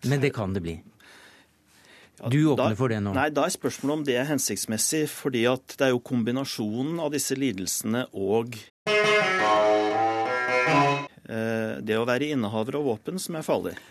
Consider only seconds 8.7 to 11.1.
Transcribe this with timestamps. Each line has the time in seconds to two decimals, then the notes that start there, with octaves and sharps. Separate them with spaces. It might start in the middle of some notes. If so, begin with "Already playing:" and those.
8.87 G#3
9.04 G#3
9.21 F#3
9.39 G#2
9.56 G#2
9.90 A2
10.25 B2
10.48 B2
10.67 D#3
10.71 C#3